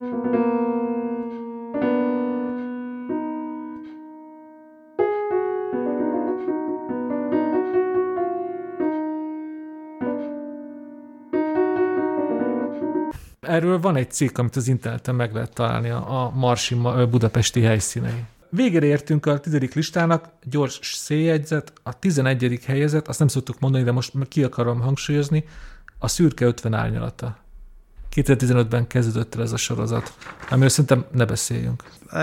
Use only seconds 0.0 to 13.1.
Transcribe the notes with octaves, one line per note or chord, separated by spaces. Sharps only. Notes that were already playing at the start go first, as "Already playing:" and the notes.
Already playing: B3
A#3
B3
A#3
D4
B3
D#4
G#4
F#4
B3
D4
D#4
F4
F#4
D#4
D#4
B3
D4
D#4
F#4
F#4
F#4
F4
D#4
B3
D4
D#4
F#4
F#4
D#4
D4
A#3
B3
D4
D#4
D#4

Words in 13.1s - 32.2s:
Erről van egy cikk, amit az interneten meg lehet találni, a Marsi budapesti helyszínei. Végére értünk a tizedik listának, gyors széljegyzet, a tizenegyedik helyezett, azt nem szoktuk mondani, de most ki akarom hangsúlyozni, a szürke 50 árnyalata. 2015-ben kezdődött el ez a sorozat, amiről szerintem ne beszéljünk.